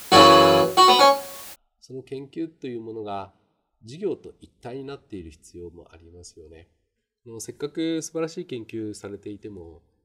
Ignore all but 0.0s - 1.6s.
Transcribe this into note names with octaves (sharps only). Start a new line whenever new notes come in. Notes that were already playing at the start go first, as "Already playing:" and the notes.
F#2 C#3 E3 F#4
F#4
B3
C#4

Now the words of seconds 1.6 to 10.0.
その研究というものが事業と一体になっている必要もありますよね。せっかく素晴らしい研究されていても